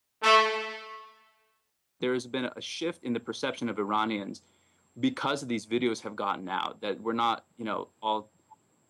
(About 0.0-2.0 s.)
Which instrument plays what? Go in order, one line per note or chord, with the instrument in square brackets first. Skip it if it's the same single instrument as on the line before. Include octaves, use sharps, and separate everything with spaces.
[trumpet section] A3